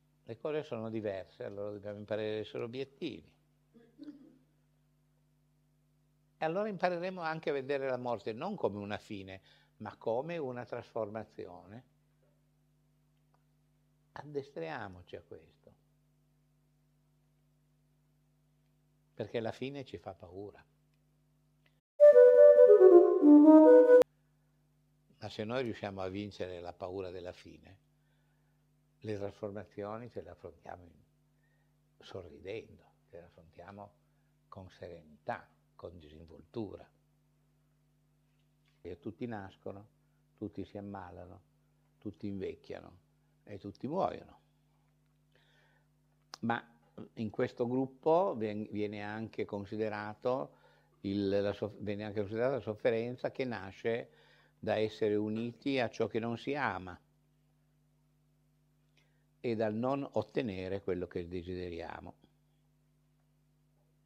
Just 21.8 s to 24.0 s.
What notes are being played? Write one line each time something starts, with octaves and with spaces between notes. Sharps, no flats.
D5
B4
D5
B4
G#4
F#4
F4
D4
D#4
B4
B4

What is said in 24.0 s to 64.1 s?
Ma se noi riusciamo a vincere la paura della fine, le trasformazioni ce le affrontiamo in, sorridendo, ce le affrontiamo con serenità, con disinvoltura. E tutti nascono, tutti si ammalano, tutti invecchiano e tutti muoiono. Ma in questo gruppo viene anche, il, la, viene anche considerata la sofferenza che nasce da essere uniti a ciò che non si ama e dal non ottenere quello che desideriamo.